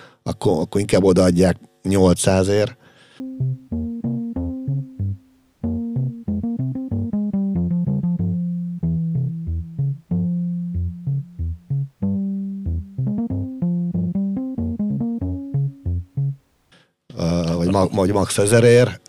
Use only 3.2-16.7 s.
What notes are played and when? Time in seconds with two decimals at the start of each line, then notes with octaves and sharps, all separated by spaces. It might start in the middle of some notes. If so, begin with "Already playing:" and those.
Already playing: C4
3.40 C3
3.71 E2 A#3
4.04 C3 A#3
4.36 E2 C4
4.67 C#3
4.99 G2
5.63 F2 A#3
5.96 C3
6.27 F2 G#3
6.43 A#3
6.59 C3 C4
6.75 C4
6.91 G2 A#3
7.13 G#3
7.33 G3
7.55 F2 F3
7.70 F3
7.86 C#3 G3
8.03 F3
8.19 G2 F3
8.83 E2 E3
9.15 C3
9.47 E2
9.78 C#3
10.11 G2 F3
10.74 F2
11.07 C#3
11.39 E2
11.70 C#3
12.02 G2 G3
12.66 E2
12.98 C3
13.07 G#3
13.18 A#3
13.30 G2 C4
13.62 F3
13.94 G2 F3
14.15 G3
14.36 C4
14.58 F2 A#3
14.79 G#3
14.90 C#3
15.00 A#3
15.21 F2 C#4
15.54 C#3
15.85 F2
16.17 C#3